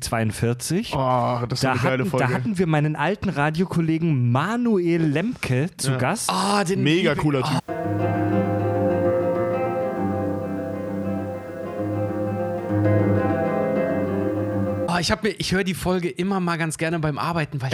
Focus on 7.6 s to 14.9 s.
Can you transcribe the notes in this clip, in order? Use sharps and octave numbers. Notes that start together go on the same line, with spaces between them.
E3 A#3 F4
G#2
F3 C4 F4
G#2
G3 C4 F4
G#2
F3 C4 G4
G2
F3 A#3
A#2
F3 A#3
A#2
G#3 C4
F3
G#3 E4 G4
G2
E3 G#3
G2
G3 C4
E3
G#3 C#4
G2
G3 C4 E4
F3
G#3 C4
E3
G#3 C#4 F4
G#2
F3 C4
G#2
G3 C4
F3
A#3 F4
G#2
E3 G#3
G2
E3 G#3 C4
E3
G#3 E4 G4
C#3
F3 G#3 E4
G2
G3 C#4 G4
G#2
F3 G#3
G2
F3 C4 G4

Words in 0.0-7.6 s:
42. Oh, das ist Da eine geile hatten, Folge. da hatten wir meinen alten Radiokollegen Manuel Lemke zu Gast. Oh, den Mega cooler Typ.